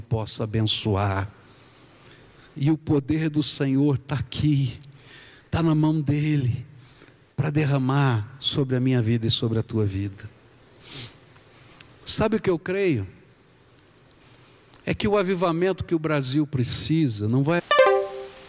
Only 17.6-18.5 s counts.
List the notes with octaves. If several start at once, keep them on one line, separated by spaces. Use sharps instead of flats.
D5
C5
G4